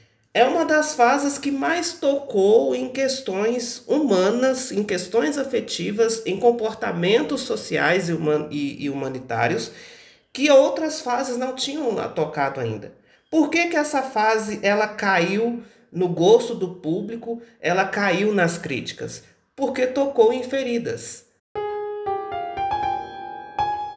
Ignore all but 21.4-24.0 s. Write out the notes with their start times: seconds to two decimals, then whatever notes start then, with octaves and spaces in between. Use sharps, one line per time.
21.55 G#4
22.06 G4
22.32 F5
22.57 G5
22.71 G#5
22.83 G5
23.59 G#5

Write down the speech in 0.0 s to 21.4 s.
é uma das fases que mais tocou em questões humanas, em questões afetivas, em comportamentos sociais e, human humanitários que outras fases não tinham tocado ainda. Por que, que essa fase ela caiu no gosto do público, ela caiu nas críticas? Porque tocou em feridas,